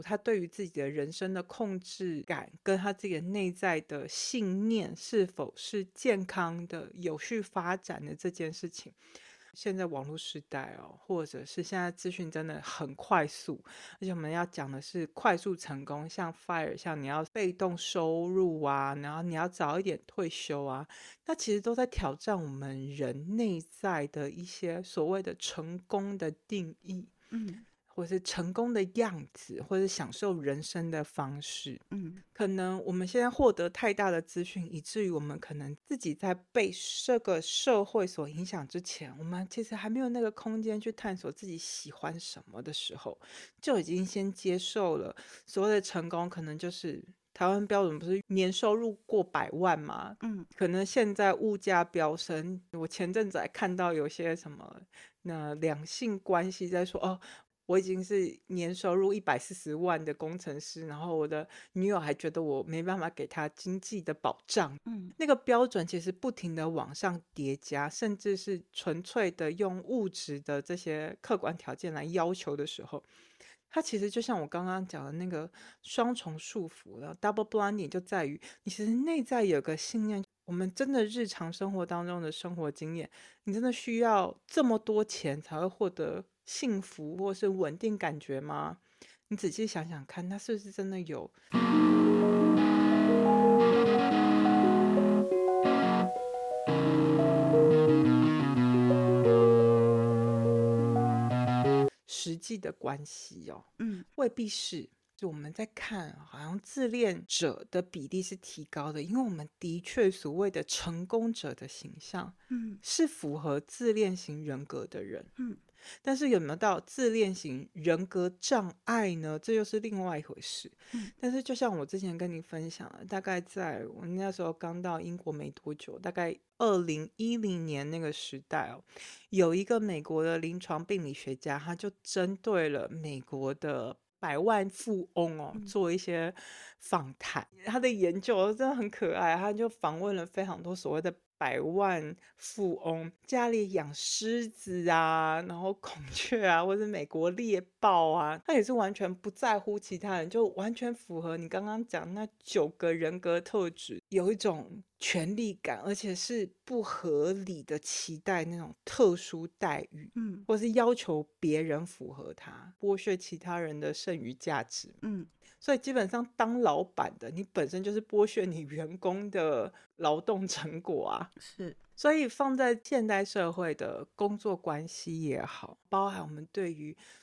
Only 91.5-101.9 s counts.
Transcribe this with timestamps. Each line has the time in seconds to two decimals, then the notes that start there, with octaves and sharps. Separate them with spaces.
91.54 F#3 A#3 B3
91.72 D#4
91.89 G#4
92.06 G#4
92.22 D#5
92.41 D#4
92.57 G#3 B3 G#5
92.74 D#4
92.91 E5
93.09 A#4
93.26 G#5
93.43 A#4
93.60 F#3 A#3 A#4
93.73 A#3 C#4 F#5
93.86 G#3 B3
93.94 A#3 C#4 F#5
94.11 G#3 B3 D#4
94.28 D#4
94.45 F#5
94.63 F#4
94.79 F#4
94.97 C#5
95.14 C#5
95.31 F#4
95.48 F#5
95.65 A#3 C#4 D#5
95.82 F#3 A#3 F#5
95.99 B4
96.16 B4
96.34 F#5
96.51 D#5
96.67 C#3 E3 A#4
96.85 D#4
97.02 A#4
97.19 E5
97.36 D#4
97.53 A#4
97.71 D#3 B3
97.87 C#3 D#4
98.05 B2 B3
98.22 D#3 B3
98.40 C#3 F#4
98.56 B2 B3
98.74 F#4
98.90 C#5
99.08 F#4
99.25 A#2 A#4
99.41 A#4
99.59 C#5
99.77 A#4
99.93 A#4
100.11 C#5
100.28 C#5
100.45 A#4
100.62 A#4
100.79 C#4
100.96 F#5
101.14 F#5
101.30 B2 D#5
101.47 B2 F#5
101.64 C#3 G#4